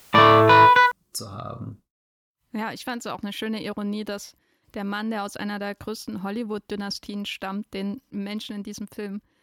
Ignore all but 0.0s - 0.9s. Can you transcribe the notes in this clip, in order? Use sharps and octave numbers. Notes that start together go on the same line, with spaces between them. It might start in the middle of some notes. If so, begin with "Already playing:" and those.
A2 A3 D5
B4
B4